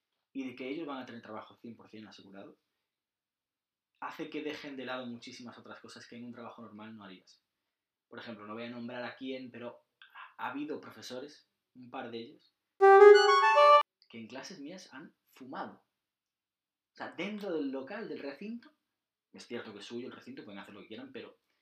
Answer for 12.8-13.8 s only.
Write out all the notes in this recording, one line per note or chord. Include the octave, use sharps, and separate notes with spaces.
G4
G#4
F#6
C#6
A5
D5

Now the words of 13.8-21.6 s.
que en clases mías han fumado. O sea, dentro del local, del recinto, es cierto que es suyo el recinto, pueden hacer lo que quieran, pero